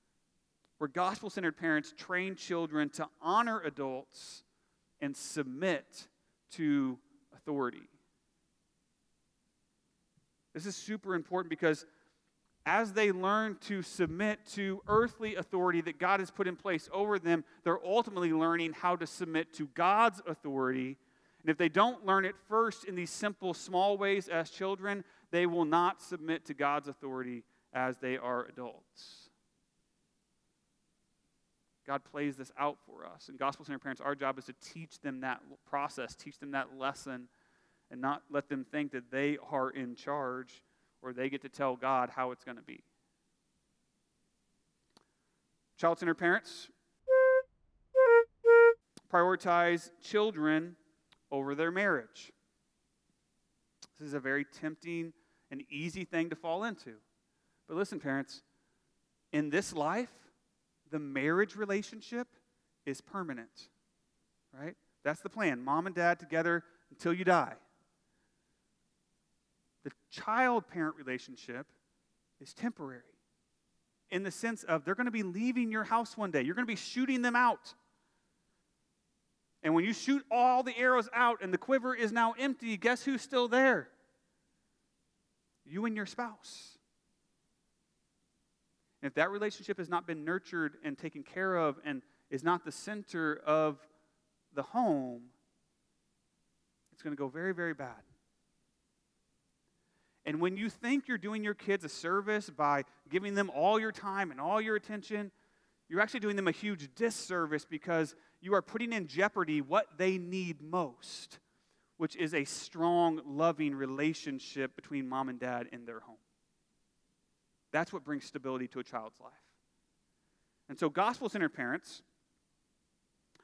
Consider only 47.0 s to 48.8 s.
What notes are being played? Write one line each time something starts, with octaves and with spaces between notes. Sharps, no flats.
C5
C5
A#4
A#4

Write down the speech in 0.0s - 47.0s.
Where gospel centered parents train children to honor adults and submit to authority. This is super important because as they learn to submit to earthly authority that God has put in place over them, they're ultimately learning how to submit to God's authority. And if they don't learn it first in these simple, small ways as children, they will not submit to God's authority as they are adults. God plays this out for us. And gospel centered parents, our job is to teach them that process, teach them that lesson, and not let them think that they are in charge or they get to tell God how it's going to be. Child centered parents